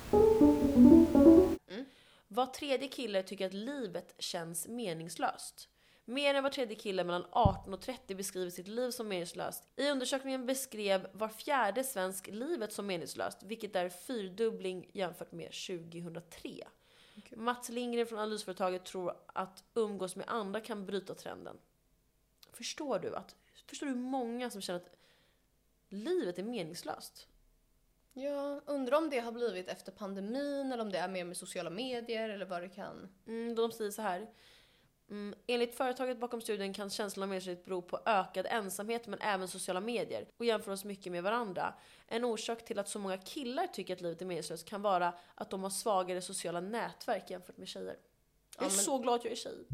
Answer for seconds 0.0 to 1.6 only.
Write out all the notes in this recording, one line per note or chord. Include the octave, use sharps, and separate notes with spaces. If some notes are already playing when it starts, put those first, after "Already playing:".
G#4
A4
D4
C#4
B3
D4
E4
C#4
E4
F#4